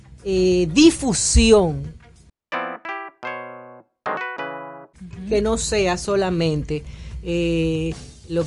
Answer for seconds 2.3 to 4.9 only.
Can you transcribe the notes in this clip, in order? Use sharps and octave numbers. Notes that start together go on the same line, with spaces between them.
F3 B3 C4 E4 D5
E4 G4
B2 C5 C#5
D3 D#3 F#3 G#3 C4
F#4 B4
C#3 E3 B4